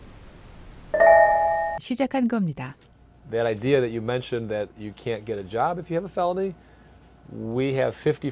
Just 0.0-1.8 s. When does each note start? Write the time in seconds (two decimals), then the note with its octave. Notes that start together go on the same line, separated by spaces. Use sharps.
0.94 D#5
1.00 E5
1.06 G#5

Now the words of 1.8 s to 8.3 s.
시작한 겁니다. that idea that you mentioned that you can't get a job if you have a felony,